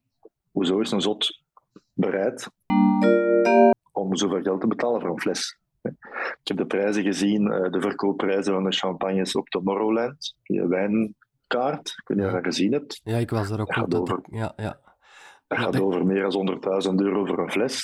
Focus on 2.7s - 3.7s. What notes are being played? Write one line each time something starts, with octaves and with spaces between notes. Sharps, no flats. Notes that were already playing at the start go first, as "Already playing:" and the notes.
Already playing: G3 A#3 D4
F4 A#4 D5
A#3 G4 D5 F5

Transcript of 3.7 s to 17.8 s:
om zoveel geld te betalen voor een fles. Ik heb de prijzen gezien, eh, de verkoopprijzen van de champagnes op Tomorrowland, die wijnkaart. Ik weet niet of je dat gezien hebt. Ja, ik was er ook op. Over, ja, ja. Dat gaat over meer dan 100.000 euro voor een fles.